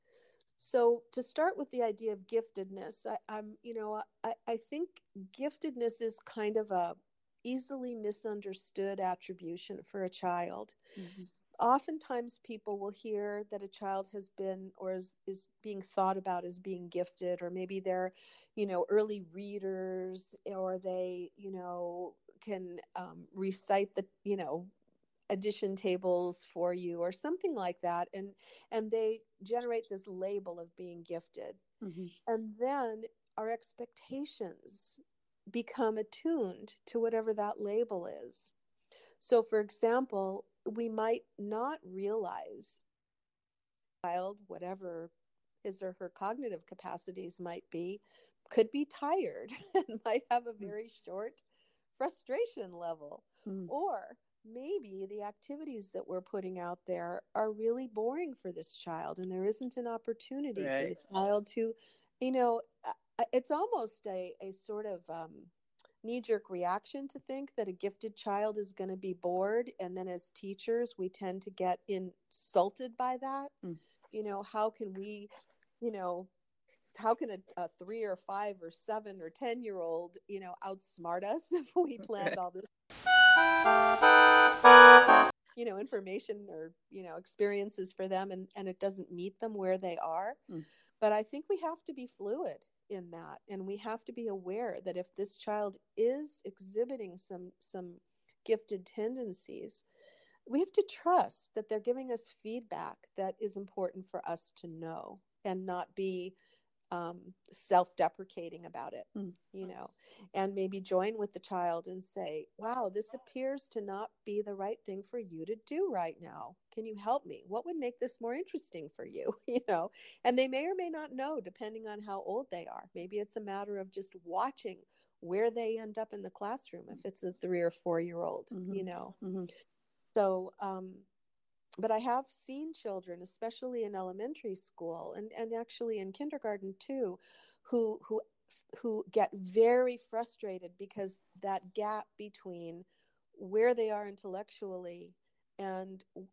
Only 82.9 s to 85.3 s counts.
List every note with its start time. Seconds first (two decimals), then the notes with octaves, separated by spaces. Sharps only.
83.06 F#5 F#6
83.36 E4 G5
83.65 A3 G4 F5
84.02 D#4 A4 B4 F#5 G5
84.64 B3 A#4 B4 D5 F#5 G#5
85.08 A3 C4 D#4 F#4 C#5 G5